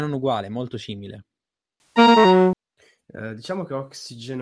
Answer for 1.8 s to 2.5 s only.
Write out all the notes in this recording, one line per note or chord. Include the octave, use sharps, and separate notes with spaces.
A#3 A#5
A#3
A3
F#3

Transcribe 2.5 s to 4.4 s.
Eh, diciamo che Oxygen